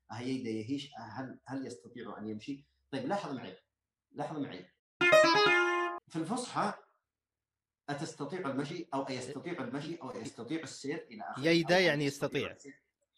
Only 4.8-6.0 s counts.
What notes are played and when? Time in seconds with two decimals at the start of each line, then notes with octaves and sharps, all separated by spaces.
5.01 F4
5.12 D#5
5.23 E4
5.35 G#4
5.46 F4